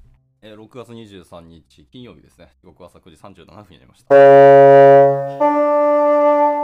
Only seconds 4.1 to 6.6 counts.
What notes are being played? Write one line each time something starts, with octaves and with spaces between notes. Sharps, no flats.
C#3
D4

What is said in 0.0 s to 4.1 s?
えー6月23日金曜日ですね。時刻は朝9時37分になりました。